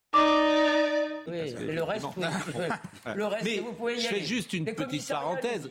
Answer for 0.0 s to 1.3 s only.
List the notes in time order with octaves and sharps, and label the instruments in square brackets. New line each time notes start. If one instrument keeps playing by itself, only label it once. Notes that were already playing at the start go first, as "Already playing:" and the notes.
[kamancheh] D#4 [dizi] D5 [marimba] D6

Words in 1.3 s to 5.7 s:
mais le reste, le reste, vous pouvez y je fais juste une petite parenthèse.